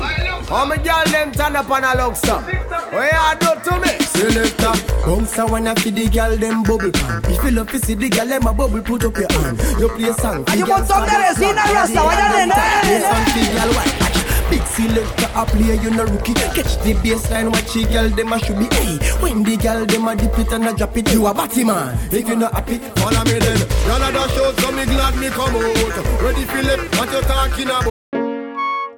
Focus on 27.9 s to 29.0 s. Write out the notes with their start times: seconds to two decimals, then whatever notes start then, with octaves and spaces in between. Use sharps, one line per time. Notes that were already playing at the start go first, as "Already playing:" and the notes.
28.13 A#3 C#4
28.57 C#6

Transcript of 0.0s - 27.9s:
How me girl them turn up and a look so. What you do to me? Select Come so when I feed the gyal dem bubble pan. If you love to see the gyal dem a bubble, put up your hand. You play a song. And you want some there? See na rasta? Why you doing that? Play some for girl white. Big selector a play, you no rookie. Catch the baseline, watch the girl them a should be. Hey, when the girl them a dip it and a drop it, you a batty man. If you not happy, follow me then. Y'all a dash out, so me glad me come out. Ready Philip, what you talking about?